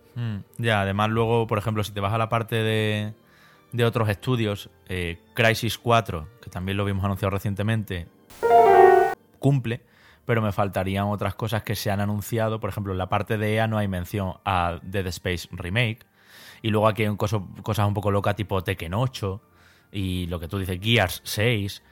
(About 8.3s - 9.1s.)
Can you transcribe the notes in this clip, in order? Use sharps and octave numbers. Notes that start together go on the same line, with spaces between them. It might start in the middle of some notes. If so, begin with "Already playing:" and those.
A#4
F5
A4
G4
F#4